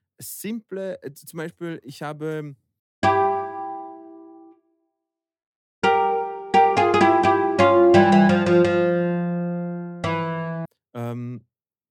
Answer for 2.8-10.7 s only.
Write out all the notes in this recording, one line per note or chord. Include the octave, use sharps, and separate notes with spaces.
E4 G4
G4 A#4
G4 A#4
F4 G#4
G#4
E4 G4
E4 G4
C#4 F4
E3 G3
E3
F3
F3
F3
E3